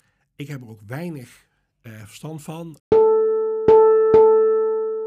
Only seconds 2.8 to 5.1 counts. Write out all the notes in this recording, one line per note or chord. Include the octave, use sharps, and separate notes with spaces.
A4
A4
A4